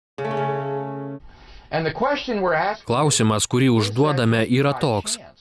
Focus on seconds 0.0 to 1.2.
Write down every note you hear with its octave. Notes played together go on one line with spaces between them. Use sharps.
C#3
A3
C#4
C#3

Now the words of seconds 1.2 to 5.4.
Klausimas, kurį užduodame, yra toks.